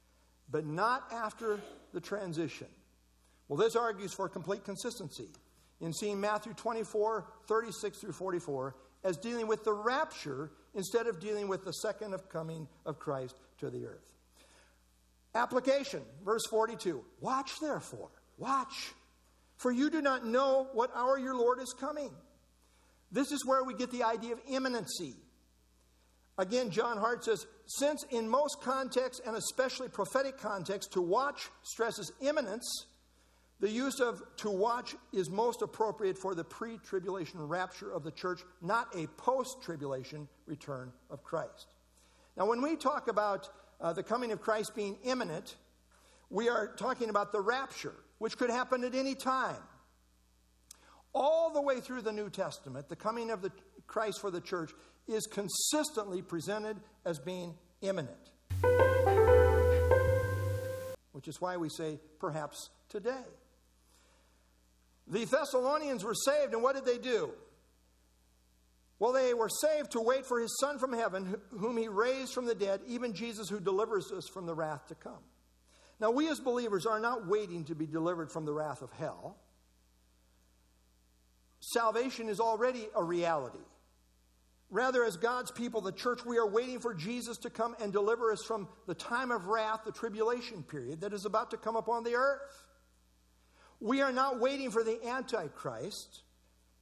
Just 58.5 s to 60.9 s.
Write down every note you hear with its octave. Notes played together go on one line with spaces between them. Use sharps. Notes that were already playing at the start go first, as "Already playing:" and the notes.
Already playing: F#2
B4
C5
G4
A4
E2 B4
F#2 C5
G2
G2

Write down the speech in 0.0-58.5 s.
but not after the transition. Well, this argues for complete consistency in seeing Matthew 24 36 through 44 as dealing with the rapture instead of dealing with the second of coming of Christ to the earth. Application, verse 42. Watch therefore, watch, for you do not know what hour your Lord is coming. This is where we get the idea of imminency. Again, John Hart says, since in most contexts, and especially prophetic contexts, to watch stresses imminence, the use of to watch is most appropriate for the pre tribulation rapture of the church, not a post tribulation return of Christ. Now, when we talk about uh, the coming of Christ being imminent, we are talking about the rapture, which could happen at any time. All the way through the New Testament, the coming of the Christ for the church is consistently presented as being imminent,